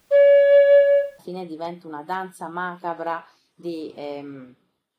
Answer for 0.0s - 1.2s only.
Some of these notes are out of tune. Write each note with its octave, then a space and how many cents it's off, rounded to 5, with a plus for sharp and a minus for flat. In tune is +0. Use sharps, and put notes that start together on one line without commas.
C#5 +35